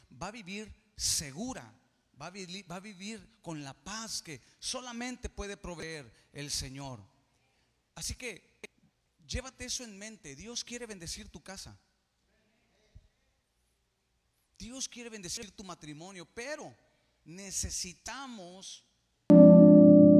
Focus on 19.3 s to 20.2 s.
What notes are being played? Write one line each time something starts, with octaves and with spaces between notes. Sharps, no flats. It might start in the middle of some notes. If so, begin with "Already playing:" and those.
Already playing: F3 G#3 C4 D4 F4 D5